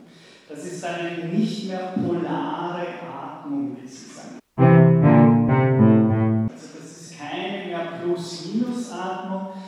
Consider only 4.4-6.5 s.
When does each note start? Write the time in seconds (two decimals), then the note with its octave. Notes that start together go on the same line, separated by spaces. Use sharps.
4.58 C3 E3
5.02 A#2 D3
5.48 C3
5.79 A2
6.09 A2